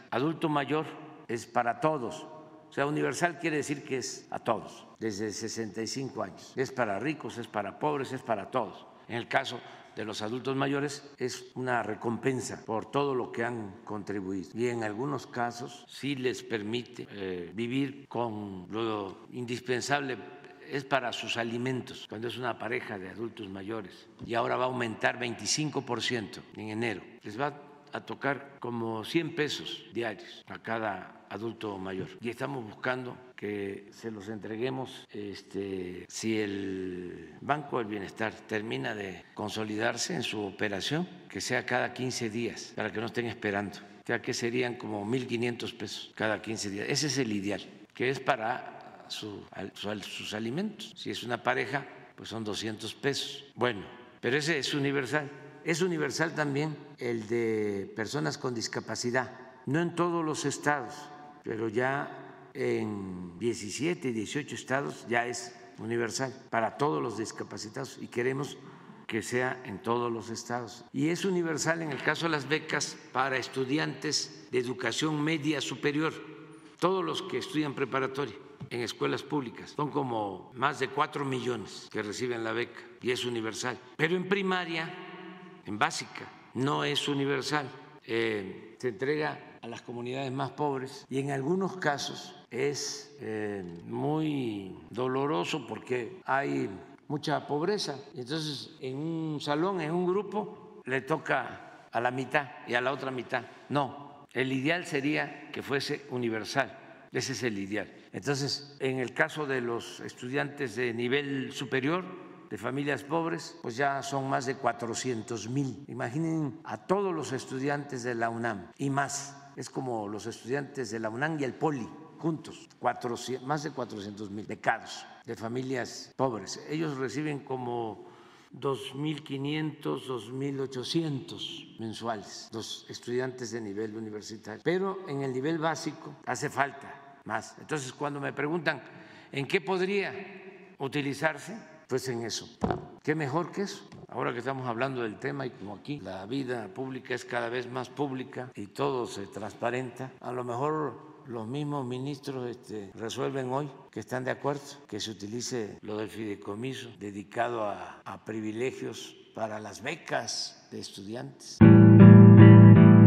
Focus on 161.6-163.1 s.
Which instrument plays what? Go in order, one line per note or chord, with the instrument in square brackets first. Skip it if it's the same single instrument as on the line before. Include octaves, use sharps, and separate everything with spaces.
[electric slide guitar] A2 E3 G3
A2 E3 G3
A2 E3 G3
A2 E3 G3